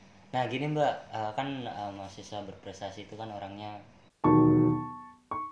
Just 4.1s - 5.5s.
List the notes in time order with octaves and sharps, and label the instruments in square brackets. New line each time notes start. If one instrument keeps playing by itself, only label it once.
[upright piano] E1 D#2 D#3 F#3 A5 C#6
C#6